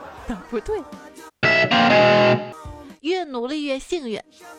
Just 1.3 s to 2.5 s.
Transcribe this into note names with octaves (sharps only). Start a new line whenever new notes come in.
B1 E5
A#3 C4
B2 G#3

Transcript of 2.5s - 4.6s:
越努力越幸运。